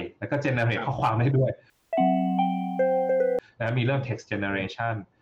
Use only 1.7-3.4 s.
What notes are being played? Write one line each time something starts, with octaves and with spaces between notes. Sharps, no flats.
E5
F#3 C4 F#5
G5
C5
C5
B4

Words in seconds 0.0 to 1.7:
แล้วก็ generate ข้อความได้ด้วย